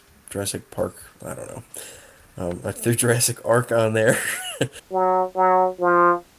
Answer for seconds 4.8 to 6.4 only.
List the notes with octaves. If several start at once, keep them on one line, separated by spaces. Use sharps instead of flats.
F#3
F#3
F3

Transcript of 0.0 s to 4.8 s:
Jurassic Park. I don't know. Um, I threw Jurassic Ark on there.